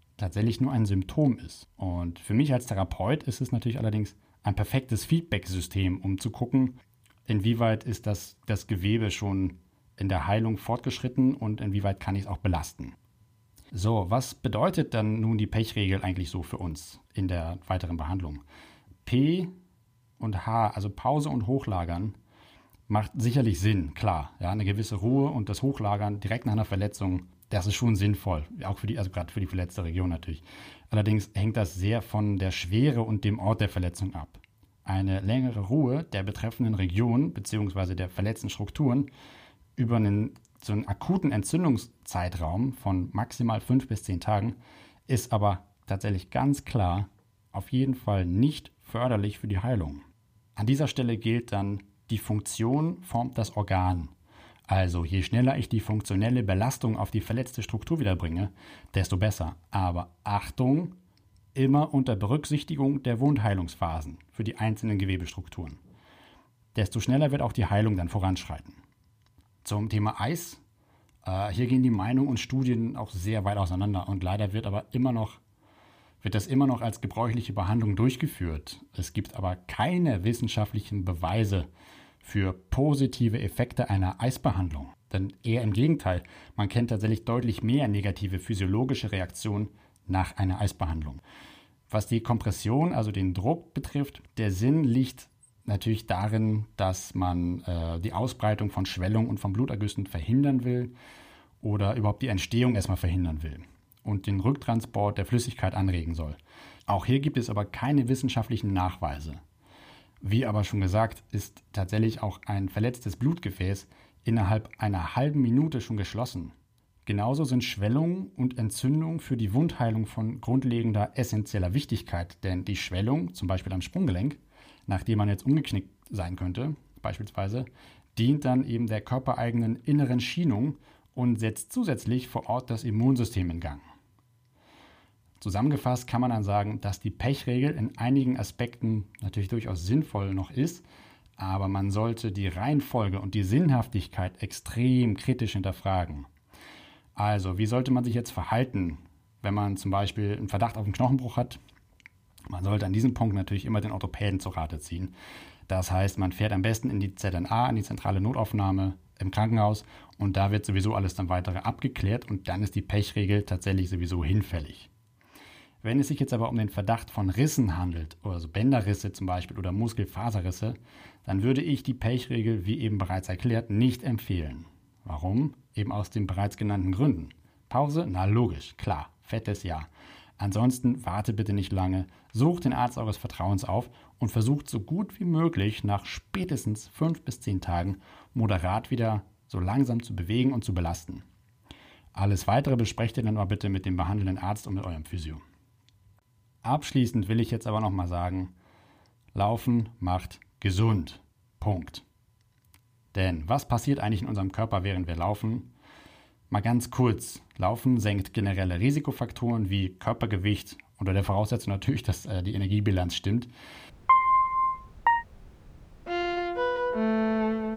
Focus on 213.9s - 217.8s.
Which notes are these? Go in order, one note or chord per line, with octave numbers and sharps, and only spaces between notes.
C6
A#5
F4
B4
A3